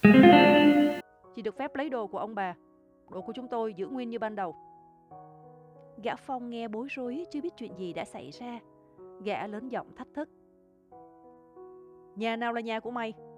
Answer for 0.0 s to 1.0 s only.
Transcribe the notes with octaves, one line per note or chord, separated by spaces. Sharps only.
G#3
C4
F4
D4